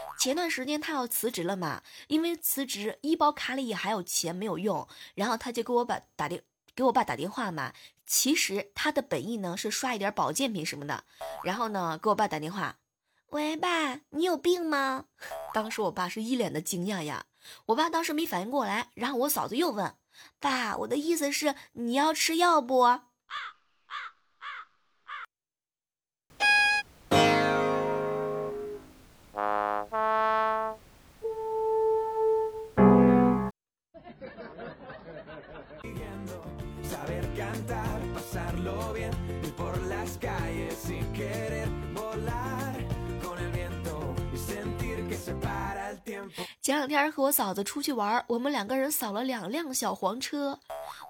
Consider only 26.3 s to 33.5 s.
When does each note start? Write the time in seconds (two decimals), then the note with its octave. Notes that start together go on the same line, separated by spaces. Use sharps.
26.41 G#5
27.11 G#1 G#2 D#3 A#3 C4 G#4
29.36 G#2
29.93 A3
31.24 A4
32.78 C2 B3 G#4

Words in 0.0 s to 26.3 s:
前段时间她要辞职了嘛，因为辞职医保卡里也还有钱没有用，然后她就给我爸打电给我爸打电话嘛。其实她的本意呢是刷一点保健品什么的，然后呢给我爸打电话，喂爸，你有病吗？当时我爸是一脸的惊讶呀，我爸当时没反应过来，然后我嫂子又问，爸，我的意思是你要吃药不？